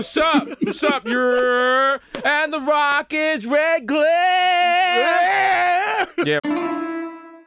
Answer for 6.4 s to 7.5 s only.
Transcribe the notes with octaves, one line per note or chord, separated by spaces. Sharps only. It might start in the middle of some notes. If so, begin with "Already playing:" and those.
D4
E4
F4
E4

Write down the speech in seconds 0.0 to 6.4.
What's up? What's up? You're and the rock is red glare." Yeah,